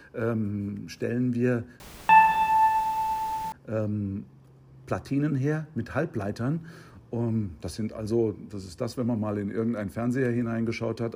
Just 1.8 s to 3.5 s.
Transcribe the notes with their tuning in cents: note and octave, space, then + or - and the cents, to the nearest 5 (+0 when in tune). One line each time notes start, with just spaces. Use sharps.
A5 +0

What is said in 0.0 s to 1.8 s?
ähm, stellen wir